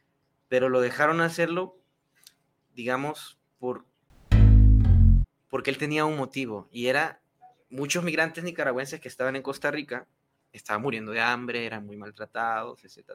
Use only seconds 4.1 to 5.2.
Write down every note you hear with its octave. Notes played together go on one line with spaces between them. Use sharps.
G#1
F1 A3